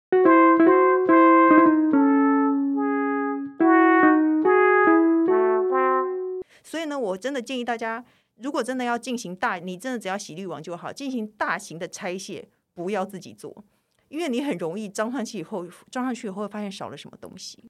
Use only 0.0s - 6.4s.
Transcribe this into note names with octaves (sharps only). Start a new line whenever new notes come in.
F#4
E4 C5
E4
F#4 C5
E4 C5
D#4
E4
D#4
C#4 A4
G#4
E4 F#4
D#4
F#4 G#4
E4
A3 F#4
C4